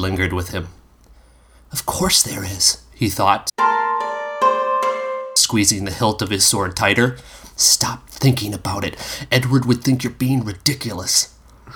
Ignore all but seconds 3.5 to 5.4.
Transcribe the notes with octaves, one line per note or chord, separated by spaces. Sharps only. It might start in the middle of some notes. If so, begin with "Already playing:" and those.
A#4 A5 C6
D5
C5
C5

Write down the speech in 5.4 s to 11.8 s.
squeezing the hilt of his sword tighter. Stop thinking about it. Edward would think you're being ridiculous.